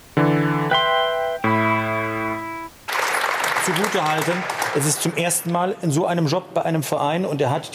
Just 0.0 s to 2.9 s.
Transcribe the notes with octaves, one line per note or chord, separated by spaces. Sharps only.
D3 E3 A4
B4 E5 G5 C6
A2 E4 B5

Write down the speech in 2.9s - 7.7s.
zugutehalten. Es ist zum ersten Mal in so einem Job bei einem Verein und er hat